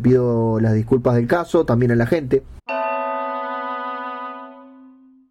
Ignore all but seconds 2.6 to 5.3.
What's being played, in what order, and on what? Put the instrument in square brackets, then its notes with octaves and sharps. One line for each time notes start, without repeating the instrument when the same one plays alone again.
[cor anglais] B3 [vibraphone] C4 [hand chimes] C#5 E5 A5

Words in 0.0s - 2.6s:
pido las disculpas del caso, también a la gente